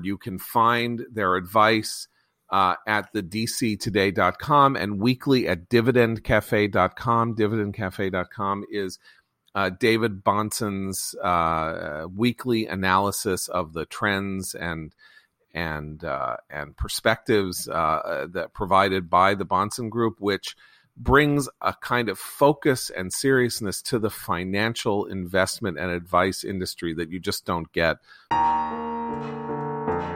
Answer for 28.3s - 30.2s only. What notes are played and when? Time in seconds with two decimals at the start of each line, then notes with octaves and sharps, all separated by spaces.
28.31 D#2 A#5
28.71 A#3
29.09 D3
29.49 D3
29.88 F2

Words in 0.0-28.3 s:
You can find their advice uh, at the dctoday.com and weekly at dividendcafe.com. Dividendcafe.com is uh, David Bahnsen's uh, weekly analysis of the trends and and uh, and perspectives uh, that provided by the Bahnsen Group, which brings a kind of focus and seriousness to the financial investment and advice industry that you just don't get